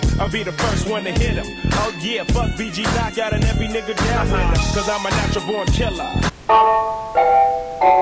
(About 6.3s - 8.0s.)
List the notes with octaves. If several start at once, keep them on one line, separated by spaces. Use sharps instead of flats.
A4 E5 A5 C#6
B4 E5 G5
F#4 C#5 F#5 A5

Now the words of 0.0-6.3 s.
I'll be the first one to hit him. Oh yeah, fuck BG Knockout and every nigga down with him. Cause I'm a natural born killer.